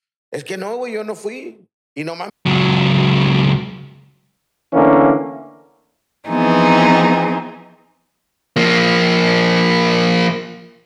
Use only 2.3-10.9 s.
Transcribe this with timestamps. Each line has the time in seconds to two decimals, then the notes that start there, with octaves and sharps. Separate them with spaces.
2.46 C#2 F#3
4.73 D3 E3 A3 A#3 C#4
6.28 E3 F3 B3 C4 D#4 G#4
8.56 F3 A#3